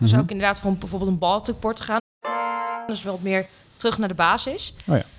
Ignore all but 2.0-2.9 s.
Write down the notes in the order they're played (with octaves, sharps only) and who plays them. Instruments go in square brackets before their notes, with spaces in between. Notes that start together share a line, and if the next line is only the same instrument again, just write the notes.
[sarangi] A#3 [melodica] A4 C6 [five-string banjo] D5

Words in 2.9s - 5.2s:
Dus wel wat meer terug naar de basis. Oh ja.